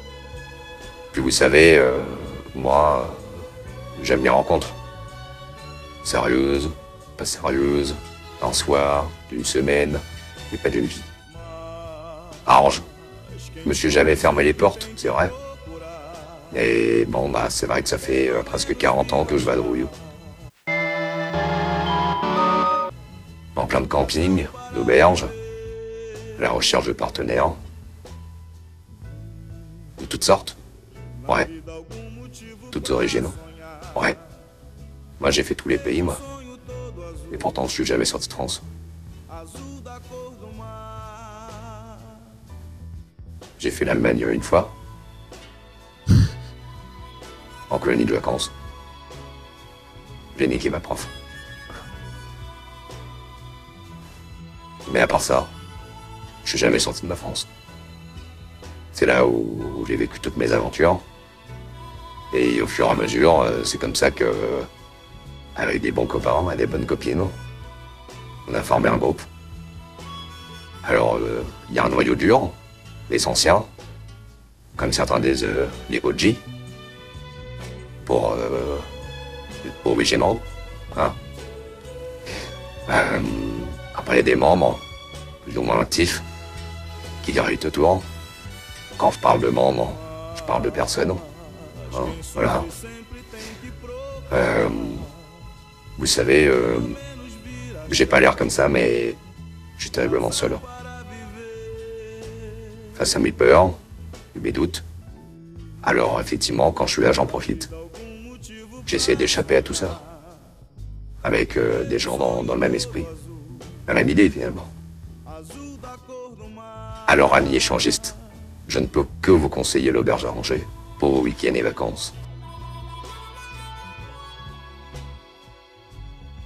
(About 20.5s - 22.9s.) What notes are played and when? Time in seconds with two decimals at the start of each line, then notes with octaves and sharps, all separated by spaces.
20.67 E3 D5 C7
21.33 D#2 F3 G#4
21.86 B5 G7
22.23 F#3 A3 D4
22.36 C#5 A#5 D#6